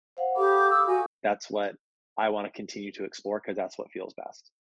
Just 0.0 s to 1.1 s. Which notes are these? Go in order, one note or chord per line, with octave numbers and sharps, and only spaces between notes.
C5 F5 F#5
G4 A4 F5 B5 D6 D#6
D6 E6
F#4 D#5 G#5